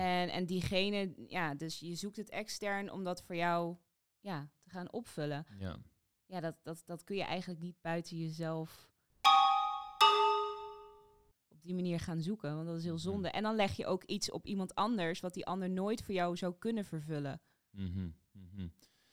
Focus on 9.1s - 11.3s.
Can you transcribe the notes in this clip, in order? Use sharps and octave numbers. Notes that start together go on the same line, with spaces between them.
G5 G#5 C#6 D#6
G#4 A5 D6 D#6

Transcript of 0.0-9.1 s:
En, en diegene, ja, dus je zoekt het extern om dat voor jou ja, te gaan opvullen. Ja. Ja, dat, dat, dat kun je eigenlijk niet buiten jezelf